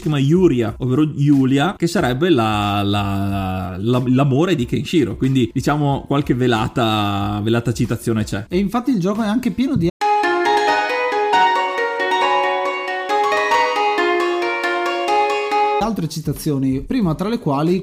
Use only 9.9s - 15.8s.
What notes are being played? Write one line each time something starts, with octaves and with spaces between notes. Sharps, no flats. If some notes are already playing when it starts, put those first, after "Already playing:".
G#4
F4
G#4 A#5
G#5
D#5 F#5 A#5
B4
G#4
F#4 F#5 A#5
C#5
A#4
F#4
A#5
C#5 G#5 B5
F#4
C#5
F#4
G#4 D#6
C#6
D#5
B5
B4 A#5 C#6
G#4
F4
C#5
A#4
F4
C#5
G#4
C#5
G#4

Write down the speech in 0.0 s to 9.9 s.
chiama Yuria, ovvero Giulia, che sarebbe la, la, la, l'amore di Kenshiro, quindi diciamo qualche velata, velata citazione c'è. E infatti il gioco è anche pieno di